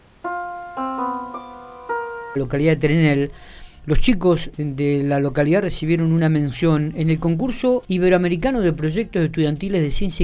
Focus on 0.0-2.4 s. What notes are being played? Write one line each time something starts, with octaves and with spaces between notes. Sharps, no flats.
F4
C4
B3
D6
A#4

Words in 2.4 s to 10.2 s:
localidad de Trenel. Los chicos de la localidad recibieron una mención en el concurso iberoamericano de proyectos estudiantiles de ciencia